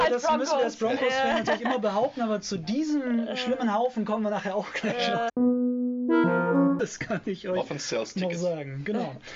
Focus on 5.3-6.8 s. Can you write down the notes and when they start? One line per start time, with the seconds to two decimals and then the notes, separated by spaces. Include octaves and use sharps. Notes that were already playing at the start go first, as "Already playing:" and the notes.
5.37 B3
6.09 E4 A#4
6.24 F3
6.52 C#4